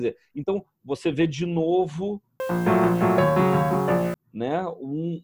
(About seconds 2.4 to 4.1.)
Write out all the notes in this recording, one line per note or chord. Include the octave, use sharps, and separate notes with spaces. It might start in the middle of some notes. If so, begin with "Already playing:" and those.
Already playing: C5
A#1
A#2 F#3 A3
A#1
A#2 F#3 A3
D#2 C#5
C#3 F#3
D#2
C#3 F#3
A#1 D5